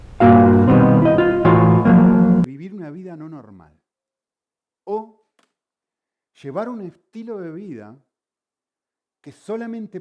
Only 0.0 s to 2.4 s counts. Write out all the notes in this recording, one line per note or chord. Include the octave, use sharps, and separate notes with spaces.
G2 A#2 D#3 A#3 F#4 F5
B2 D#3 G3 B3 C4
E4 D#5
F4
A2 E3 F4 F#4 C#5
F3 F#3 A#3